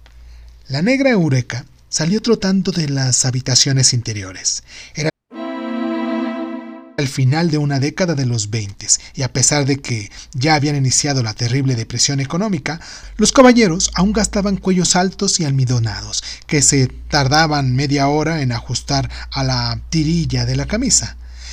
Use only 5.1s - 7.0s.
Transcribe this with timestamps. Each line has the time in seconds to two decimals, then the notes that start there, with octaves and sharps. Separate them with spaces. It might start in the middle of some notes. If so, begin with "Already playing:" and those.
5.32 A#3 C4 E4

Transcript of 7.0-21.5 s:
el final de una década de los 20 y a pesar de que ya habían iniciado la terrible depresión económica, los caballeros aún gastaban cuellos altos y almidonados, que se tardaban media hora en ajustar a la tirilla de la camisa.